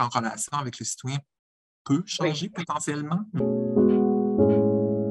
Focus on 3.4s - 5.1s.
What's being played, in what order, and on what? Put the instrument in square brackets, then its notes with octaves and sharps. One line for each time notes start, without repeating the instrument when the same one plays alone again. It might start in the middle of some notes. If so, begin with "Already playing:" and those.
Already playing: [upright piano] B2 A3 C#4 G#4
G#3 B3 F#4
A2 G#3 C#4 G#4